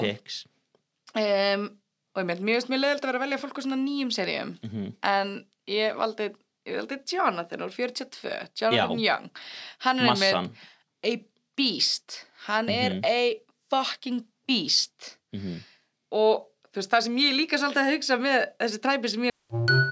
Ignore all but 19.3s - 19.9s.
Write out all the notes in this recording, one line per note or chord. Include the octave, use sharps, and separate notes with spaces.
A#2
C3 F#6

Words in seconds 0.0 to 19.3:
picks um, og ég mér finnst mjög leðilt að vera að velja fólk á svona nýjum seríum Mhm. en ég valdi ég valdi Jonathan úr 42 Jonathan Já. Young hann er með a beast hann er Mhm. a fucking beast Mhm. og þú veist, það sem ég líka svolítið að hugsa með þessi træpi sem ég